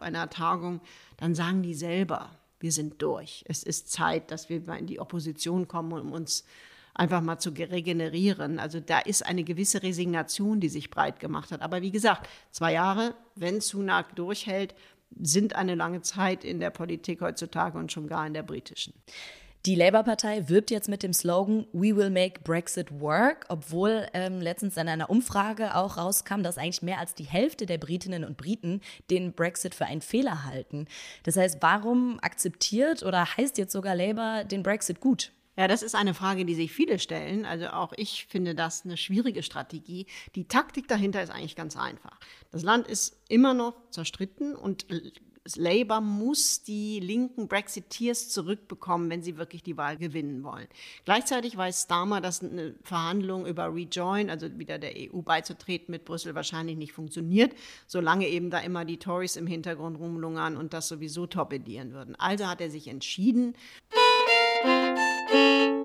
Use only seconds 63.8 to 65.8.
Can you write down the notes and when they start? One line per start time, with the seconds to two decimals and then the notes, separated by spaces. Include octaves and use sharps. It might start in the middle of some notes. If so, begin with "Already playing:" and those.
63.93 A4 B4
64.25 A#4 F5
64.63 C4 F4
64.97 A5
65.28 C#4 A4